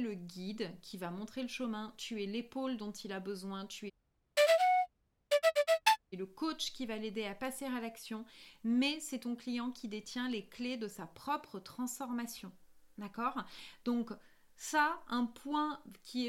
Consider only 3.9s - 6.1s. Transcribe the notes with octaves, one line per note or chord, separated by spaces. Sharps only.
D5
E5
F#5
D5
E5
D5
E5
A5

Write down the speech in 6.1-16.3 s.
es le coach qui va l'aider à passer à l'action, mais c'est ton client qui détient les clés de sa propre transformation. D'accord? Donc ça, un point qui